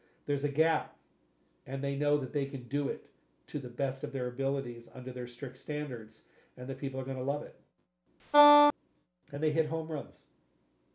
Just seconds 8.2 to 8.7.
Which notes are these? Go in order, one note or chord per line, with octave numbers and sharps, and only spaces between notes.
D4